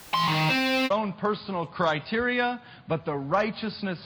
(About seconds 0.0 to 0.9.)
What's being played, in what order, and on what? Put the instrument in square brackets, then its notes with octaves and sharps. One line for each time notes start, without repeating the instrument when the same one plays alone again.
[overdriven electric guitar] E3 C6
D#3
C4 C5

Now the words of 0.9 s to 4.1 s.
own personal criteria, but the righteousness